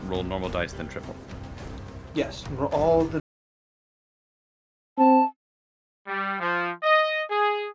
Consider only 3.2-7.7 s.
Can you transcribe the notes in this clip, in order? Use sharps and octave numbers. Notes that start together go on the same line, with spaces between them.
C4 A5
G3
F3
D#5
G#4